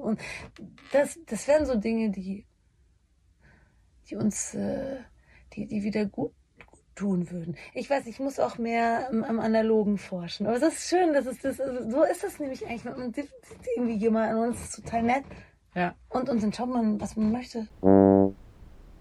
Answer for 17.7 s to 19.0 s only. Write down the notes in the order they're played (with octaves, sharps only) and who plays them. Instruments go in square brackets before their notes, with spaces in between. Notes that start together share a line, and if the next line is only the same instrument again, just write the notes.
[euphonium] G2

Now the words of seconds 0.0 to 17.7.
Und das, das wären so Dinge, die, die uns, äh, die, die wieder gut, gut tun würden. Ich weiß, ich muss auch mehr am, am Analogen forschen. Aber das ist schön, das ist das, also so ist es nämlich eigentlich. Man sieht irgendwie jemanden und es ist total nett. Ja. Und, und dann schaut man, was man möchte.